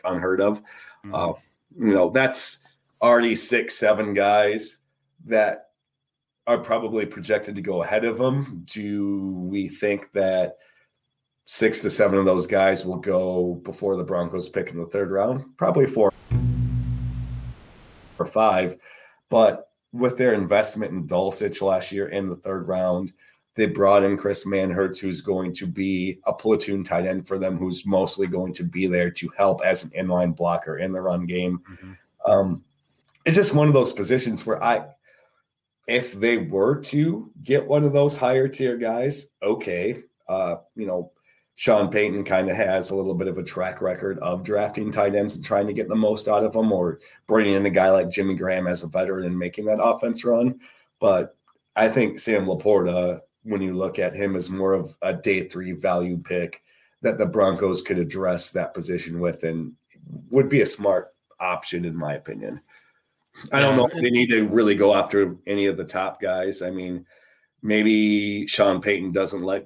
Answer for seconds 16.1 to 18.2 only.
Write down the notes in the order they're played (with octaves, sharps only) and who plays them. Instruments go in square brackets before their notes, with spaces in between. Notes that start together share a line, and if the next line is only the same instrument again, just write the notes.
[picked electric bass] A#1 B2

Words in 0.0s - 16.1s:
unheard of. Mm-hmm. Uh, you know, that's already six, seven guys that are probably projected to go ahead of him. Do we think that six to seven of those guys will go before the Broncos pick in the third round? Probably four